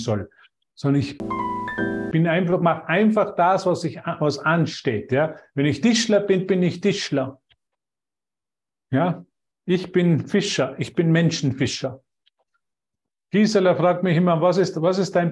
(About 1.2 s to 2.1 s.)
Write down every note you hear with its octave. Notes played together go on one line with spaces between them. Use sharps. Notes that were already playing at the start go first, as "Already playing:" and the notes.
Already playing: A2 G3 B3 E4
C6
B5
A6
A2 G3 B3 E4 G6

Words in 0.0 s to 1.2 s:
soll sondern ich